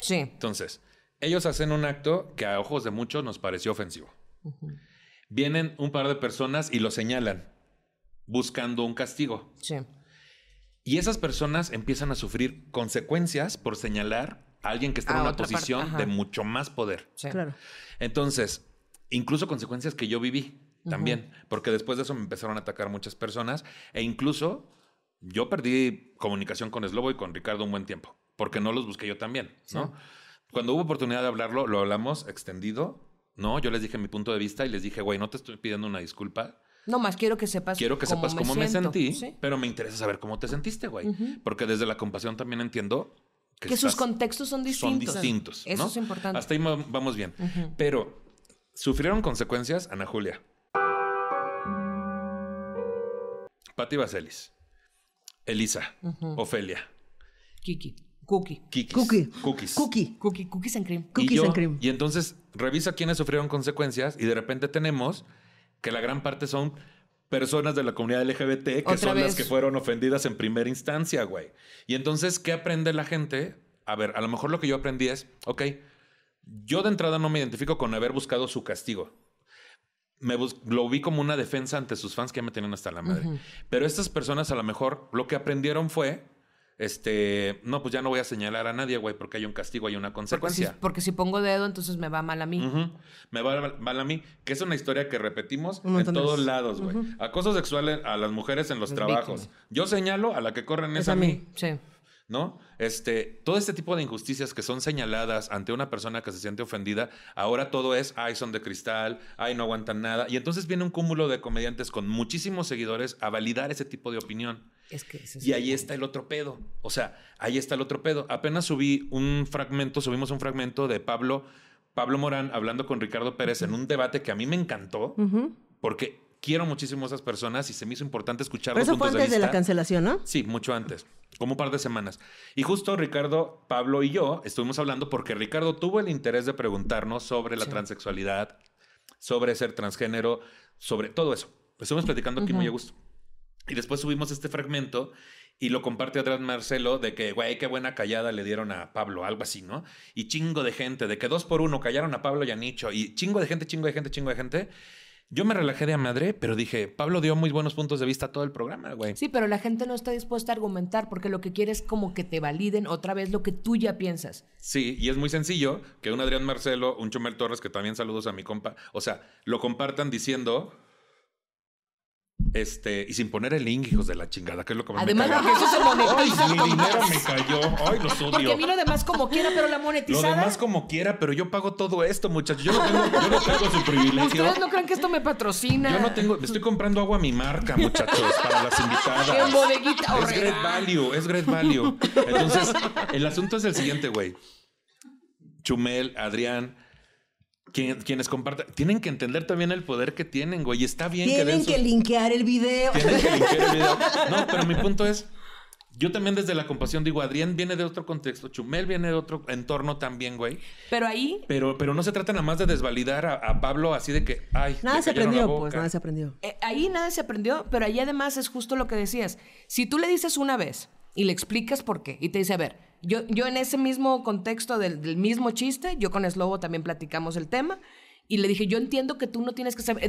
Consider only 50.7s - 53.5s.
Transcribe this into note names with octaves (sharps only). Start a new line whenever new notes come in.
G4 B4 C#6 D6 E6
C#5
E2 G3 G#3
A#4 B4